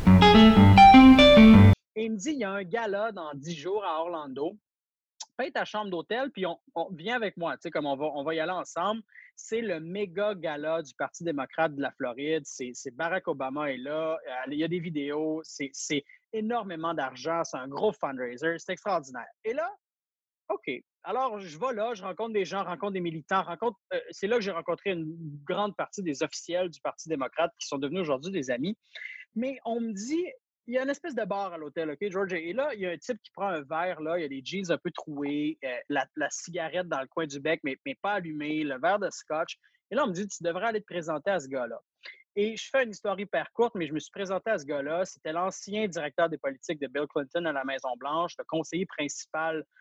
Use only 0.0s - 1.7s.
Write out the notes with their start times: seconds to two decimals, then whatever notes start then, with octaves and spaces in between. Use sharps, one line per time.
0.07 F#2
0.22 G#4
0.35 A3
0.57 G2
0.78 G5
0.94 C4
1.19 D5
1.37 A3
1.54 G2